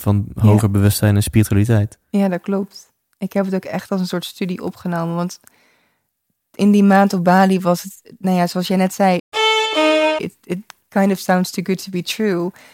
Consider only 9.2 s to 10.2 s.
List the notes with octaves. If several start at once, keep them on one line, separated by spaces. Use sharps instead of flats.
A4
D#4